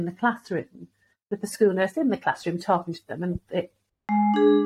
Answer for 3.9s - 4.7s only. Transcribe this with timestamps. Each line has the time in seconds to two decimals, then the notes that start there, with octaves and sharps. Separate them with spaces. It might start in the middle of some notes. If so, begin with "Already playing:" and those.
4.09 G#3
4.34 D4 G#4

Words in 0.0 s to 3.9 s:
the classroom with the school nurse in the classroom talking to them and it